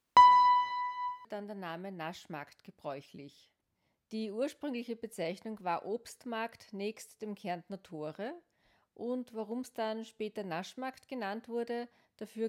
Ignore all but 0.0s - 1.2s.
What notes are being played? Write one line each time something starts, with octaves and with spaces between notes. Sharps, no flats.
B5